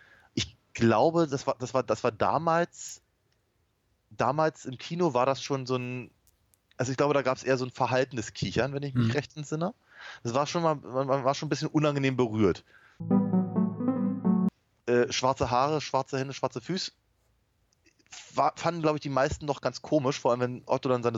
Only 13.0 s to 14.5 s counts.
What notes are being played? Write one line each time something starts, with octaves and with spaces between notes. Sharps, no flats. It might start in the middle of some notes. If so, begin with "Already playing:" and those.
Already playing: A2 E3
G3 B3
F#3
F#3 A3
B3
C4
G3 B3
F#3 A3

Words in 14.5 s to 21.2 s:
Äh, schwarze Haare, schwarze Hände, schwarze Füße. War, fanden, glaube ich, die meisten noch ganz komisch, vor allem wenn Otto dann seine